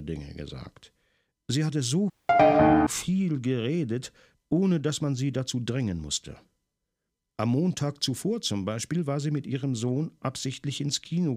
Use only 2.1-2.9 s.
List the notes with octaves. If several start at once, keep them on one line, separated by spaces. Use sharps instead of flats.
F5
D3 D#5 G5
D#2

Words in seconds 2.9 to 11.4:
viel geredet, ohne dass man sie dazu drängen musste. Am Montag zuvor zum Beispiel war sie mit ihrem Sohn absichtlich ins Kino